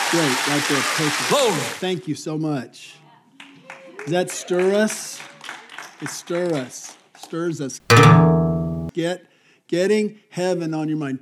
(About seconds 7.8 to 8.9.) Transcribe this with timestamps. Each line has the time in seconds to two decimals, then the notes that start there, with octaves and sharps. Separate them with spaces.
7.90 A#2
7.96 D3
8.03 E2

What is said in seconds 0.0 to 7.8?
great. Right there. Perfect. Glory. Thank you so much. Does that stir us? It stir us. Stirs us.